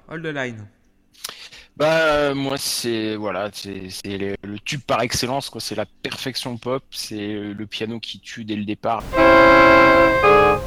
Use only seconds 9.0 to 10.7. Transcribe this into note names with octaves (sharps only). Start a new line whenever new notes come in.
C3 C#4 E4 C5
G#2 D3 G#4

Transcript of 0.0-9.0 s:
Hold the line. Bah moi c'est voilà c'est le, tube par excellence quoi. C'est la perfection pop. C'est le piano qui tue dès le départ.